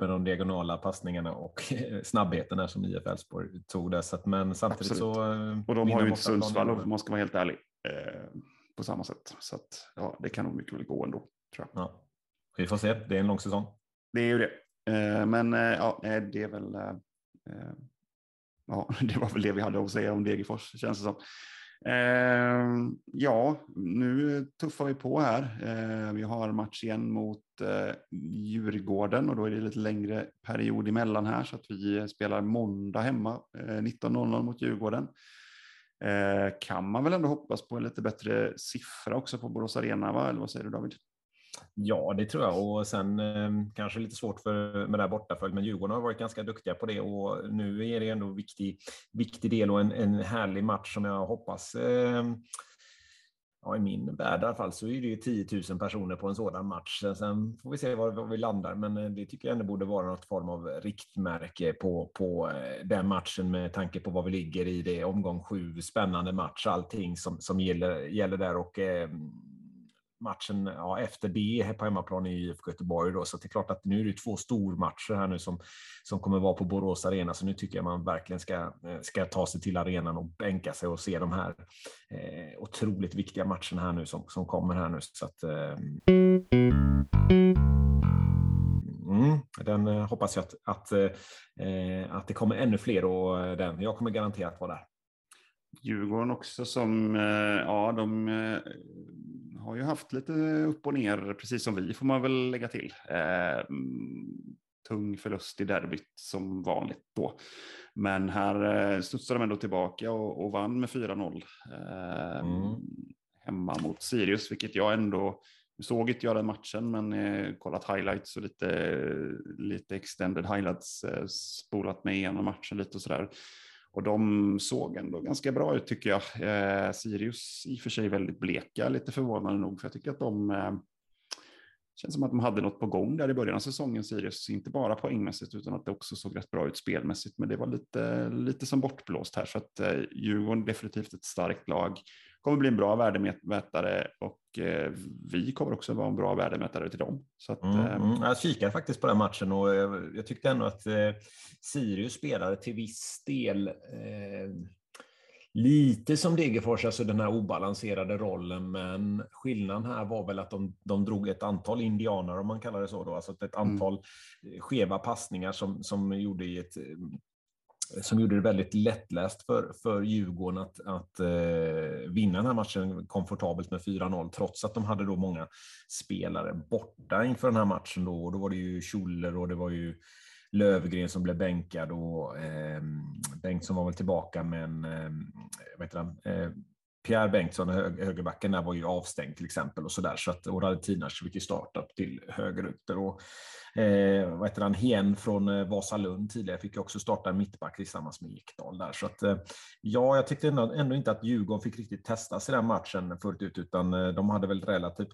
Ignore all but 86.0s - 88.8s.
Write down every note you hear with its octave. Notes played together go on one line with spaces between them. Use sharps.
F#3
B2
C#2
G1
F#3
C#2
F1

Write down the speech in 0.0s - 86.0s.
med de diagonala passningarna och snabbheten där som IF Elfsborg tog det. Så att, men samtidigt Absolut. så. Eh, och de har ju inte Sundsvall om man ska vara helt ärlig på samma sätt. Så att, ja, det kan nog mycket väl gå ändå. Tror jag. Ja. Vi får se, det är en lång säsong. Det är ju det. Eh, men eh, ja, det är väl. Eh, ja, det var väl det vi hade att säga om Degerfors känns det som. ja, nu tuffar vi på här. vi har match igen mot Djurgården och då är det lite längre period emellan här så att vi spelar måndag hemma 19.00 mot Djurgården. Eh, kan man väl ändå hoppas på en lite bättre siffra också på Borås Arena, va? eller vad säger du David? Ja, det tror jag. Och sen eh, kanske lite svårt för, med det här bortaföljd, men Djurgården har varit ganska duktiga på det och nu är det ändå en viktig, viktig del och en, en härlig match som jag hoppas eh, ja, i min värld i alla fall så är det ju 10 000 personer på en sådan match. Sen får vi se var, var vi landar, men eh, det tycker jag ändå borde vara något form av riktmärke på, på eh, den matchen med tanke på var vi ligger i det omgång sju, spännande match, allting som, som gäller, gäller där och eh, matchen ja, efter det på hemmaplan i IFK Göteborg. Då, så det är klart att nu är det två stormatcher här nu som, som kommer vara på Borås Arena, så nu tycker jag man verkligen ska, eh, ska ta sig till arenan och bänka sig och se de här eh, otroligt viktiga matcherna här nu som, som kommer här nu. Så att, eh,